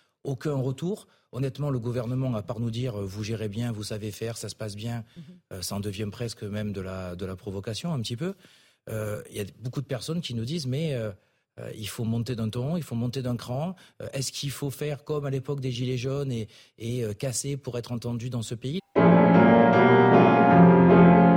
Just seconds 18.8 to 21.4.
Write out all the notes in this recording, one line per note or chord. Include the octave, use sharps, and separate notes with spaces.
A#2 F3 A3 C#4 E4
A#2 F#3 A#3
B2 G3 A#3
F#3 A3 C#4 F4
F2 C3 F3
F3 A3 C#4 F4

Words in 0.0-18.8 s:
aucun retour. Honnêtement, le gouvernement, à part nous dire euh, vous gérez bien, vous savez faire, ça se passe bien, mhm. euh, ça en devient presque même de la, de la provocation un petit peu. Euh, il y a beaucoup de personnes qui nous disent mais il faut monter d'un ton, il faut monter d'un cran. Est-ce qu'il faut faire comme à l'époque des Gilets jaunes et, et casser pour être entendu dans ce pays?